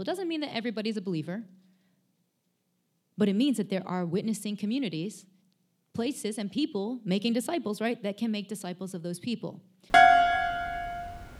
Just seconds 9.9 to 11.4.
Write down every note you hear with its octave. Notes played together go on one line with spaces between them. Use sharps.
F5 F#5 G#6